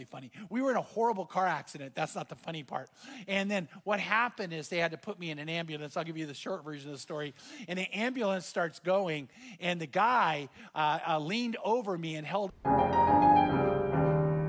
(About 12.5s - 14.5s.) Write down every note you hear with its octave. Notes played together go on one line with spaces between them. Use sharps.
F1 F2 C#3 G3 G#5
G5
A#5
G1 G2 F3 G#5
G#5
G5
C#2 C3 G3
D#2 C#3 G3